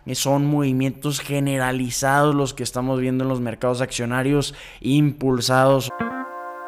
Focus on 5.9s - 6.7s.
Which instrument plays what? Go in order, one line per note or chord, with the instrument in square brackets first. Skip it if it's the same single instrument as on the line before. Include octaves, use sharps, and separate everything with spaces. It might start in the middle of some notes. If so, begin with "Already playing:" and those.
Already playing: [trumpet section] D4 F4 C5 F5
[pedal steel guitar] A#3
C4